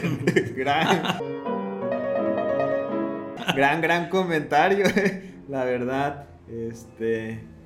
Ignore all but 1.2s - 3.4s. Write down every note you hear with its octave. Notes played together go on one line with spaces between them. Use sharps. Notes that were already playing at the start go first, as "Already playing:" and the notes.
Already playing: C#3 A#4
G3 A#3 B4
B2 C#5
D#5
C#5
G#3 C#4 E4 D#5
C#5
D#5
C#3 C#5
D#5
C#5
G#3 C#4 E4